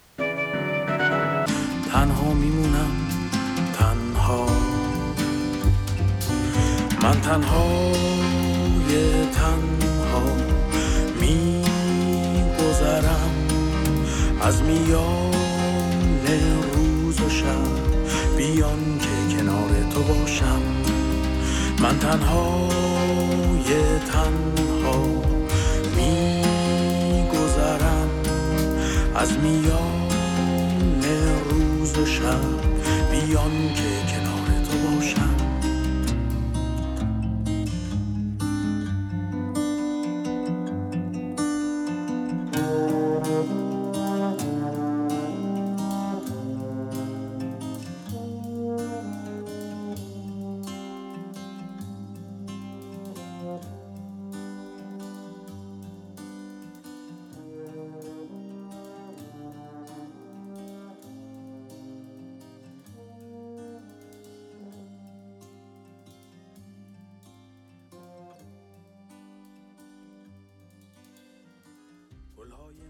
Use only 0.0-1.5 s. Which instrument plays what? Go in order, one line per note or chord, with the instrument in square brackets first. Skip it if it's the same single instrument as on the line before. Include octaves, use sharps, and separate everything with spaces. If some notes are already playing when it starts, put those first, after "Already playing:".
[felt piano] C#3 E3 [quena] D5
[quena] D5
[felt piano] D3 F#3
[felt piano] D3 F#3 [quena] E5
[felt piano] D3 F#3 [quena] F#5
[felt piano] C#3 E3 [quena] E5
[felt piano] D3